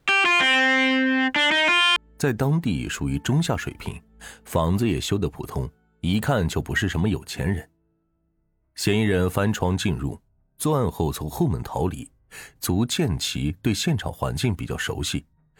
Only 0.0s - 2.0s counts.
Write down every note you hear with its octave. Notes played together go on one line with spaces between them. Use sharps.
G4
F4
C4
D4
D#4
F4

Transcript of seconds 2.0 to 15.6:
在当地属于中下水平，房子也修得普通，一看就不是什么有钱人。嫌疑人翻窗进入，作案后从后门逃离，足见其对现场环境比较熟悉。